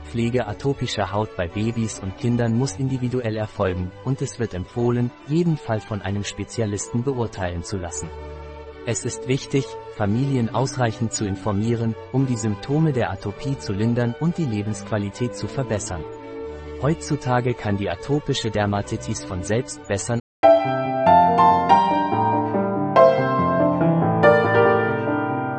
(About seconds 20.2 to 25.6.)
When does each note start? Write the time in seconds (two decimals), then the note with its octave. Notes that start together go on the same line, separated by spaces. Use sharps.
20.43 D4 E5 G5
20.64 C3
20.85 C3
21.06 F2 F5 A5
21.28 A#3
21.38 A5 C6
21.49 F2
21.69 G3 G5 A#5
21.91 D4
22.12 A2
22.33 D4
22.54 G3
22.75 D3
22.96 A#3 C5 E5
23.17 C3
23.39 F2
23.60 D4
23.81 E3
24.02 A2
24.23 A2 A#4 D5
24.44 A2
24.54 G4 A#4
24.65 A2
24.86 C3
25.07 D4
25.28 C3